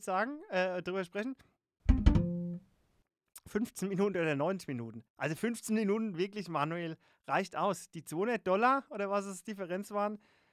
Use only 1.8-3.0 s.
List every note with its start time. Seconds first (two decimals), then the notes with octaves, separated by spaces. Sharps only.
1.89 C4
1.98 G#3
2.06 D4
2.15 F3